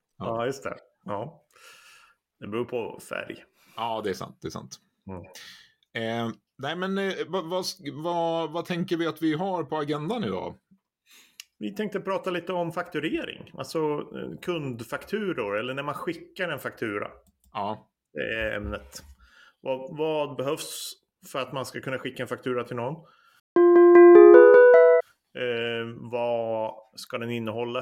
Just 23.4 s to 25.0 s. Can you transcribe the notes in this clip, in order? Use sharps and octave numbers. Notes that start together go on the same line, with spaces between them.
F4
F4
F4
G#4
B4
B4
E5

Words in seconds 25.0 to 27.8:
Eh, vad ska den innehålla?